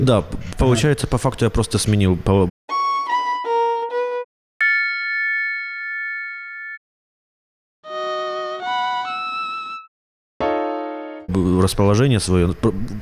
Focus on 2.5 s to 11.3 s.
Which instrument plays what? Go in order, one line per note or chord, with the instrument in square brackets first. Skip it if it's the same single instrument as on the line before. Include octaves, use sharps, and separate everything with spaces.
[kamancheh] C#6
B5
A#4
B4
[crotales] F6 A6 C#7
[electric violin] F#4 D#5
F#5 B5
E6
[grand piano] D#4 F4 A4 C#5 D#5 F5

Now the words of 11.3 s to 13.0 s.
расположение свое.